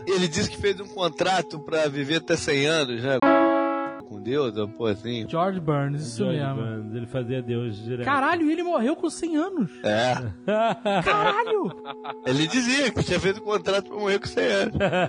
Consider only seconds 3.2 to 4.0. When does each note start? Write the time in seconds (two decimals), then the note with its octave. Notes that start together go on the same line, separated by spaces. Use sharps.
3.22 C#4 E4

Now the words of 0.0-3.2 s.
Ele disse que fez um contrato pra viver até 100 anos, né?